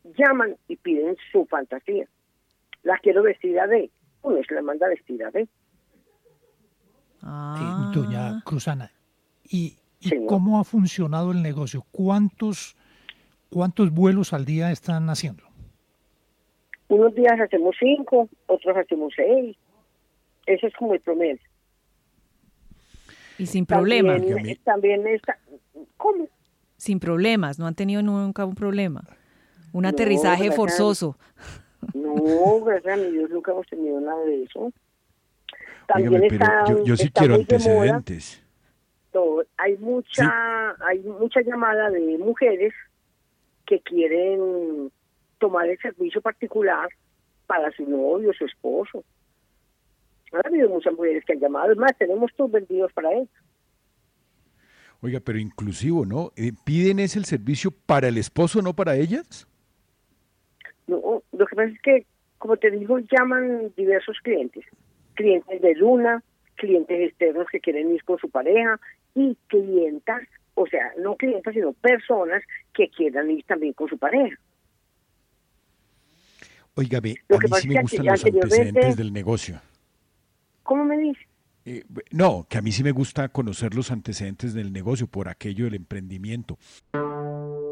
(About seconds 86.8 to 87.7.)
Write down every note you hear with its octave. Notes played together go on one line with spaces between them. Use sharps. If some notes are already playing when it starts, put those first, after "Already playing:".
D3